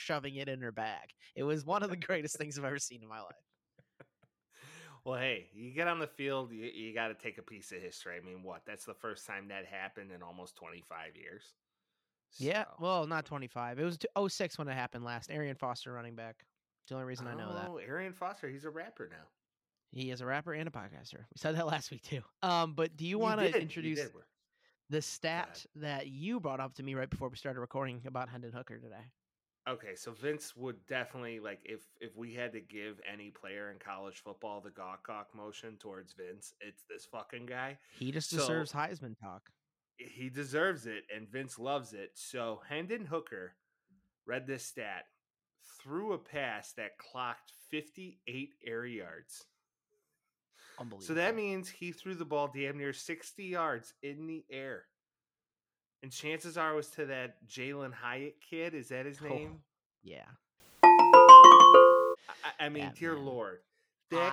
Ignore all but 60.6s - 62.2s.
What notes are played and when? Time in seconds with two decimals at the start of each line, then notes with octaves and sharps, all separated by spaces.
60.83 F4 A5
60.99 A#5
61.13 C5 B5
61.16 A4
61.29 C6
61.44 F4 C#6
61.52 D6
61.60 C#6
61.74 A4 C5